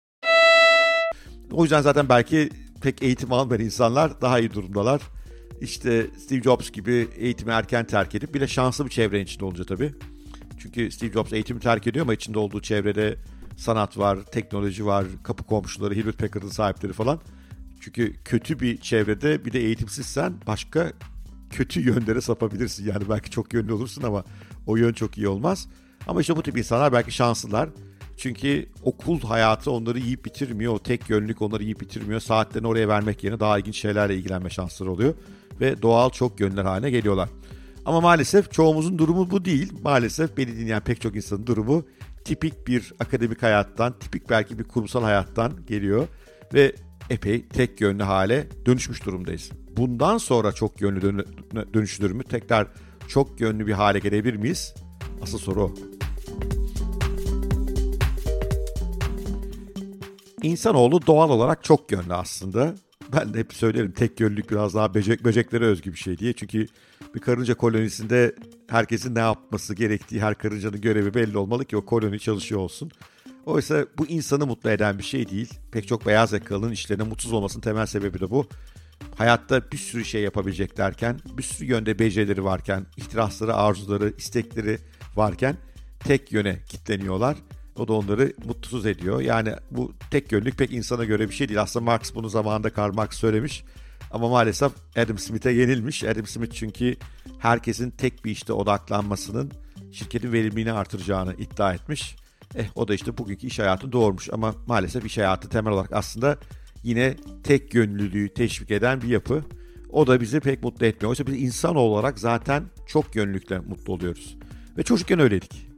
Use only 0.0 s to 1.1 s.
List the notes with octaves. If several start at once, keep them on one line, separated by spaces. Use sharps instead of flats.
E5